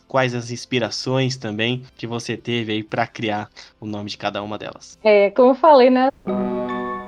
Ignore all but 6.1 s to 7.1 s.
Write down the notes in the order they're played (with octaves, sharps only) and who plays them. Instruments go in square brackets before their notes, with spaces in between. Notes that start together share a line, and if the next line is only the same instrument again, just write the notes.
[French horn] B2 [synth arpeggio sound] G3 F#4 D#5
[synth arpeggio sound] C#6 A6